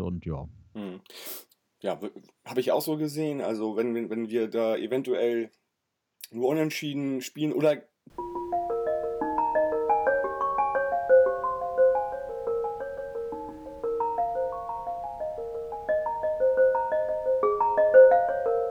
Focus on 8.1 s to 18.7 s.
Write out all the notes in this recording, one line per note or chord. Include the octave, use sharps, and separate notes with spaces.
F4
F4
F5
A#4
D#5
A#4
D#4
A#5
D#5
A#4
G#5
C#5
G4
C#6
G#5
C#5
F5
C5
G4
C6
F5
C5
G#5
C#5
A#4
A#4
G#5
C#5
C#5
A#4
D#4
D#4
C#5
A#4
A#5
F5
C5
C#6
A#5
F5
G#5
D#5
A#4
A#4
G#5
D#5
A#5
D#5
C5
C5
A#5
D#5
D#5
C5
G#4
A#5
D#5
C5
F5
C#5
A#4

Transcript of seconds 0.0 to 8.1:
und ja. Hm. Ja, habe ich auch so gesehen. Also wenn, wenn wir da eventuell nur unentschieden spielen oder